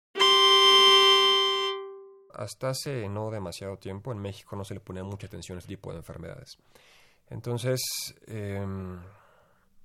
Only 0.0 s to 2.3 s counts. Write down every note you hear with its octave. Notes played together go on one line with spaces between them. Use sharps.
G4 C6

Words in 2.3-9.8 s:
Hasta hace no demasiado tiempo en México no se le ponía mucha atención a este tipo de enfermedades. Entonces, em,